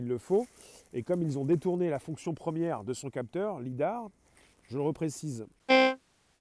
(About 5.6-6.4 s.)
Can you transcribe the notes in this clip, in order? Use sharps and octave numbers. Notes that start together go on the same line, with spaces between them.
C4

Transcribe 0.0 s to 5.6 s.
il le faut. Et comme ils ont détourné la fonction première de son capteur, LIDAR, je le reprécise,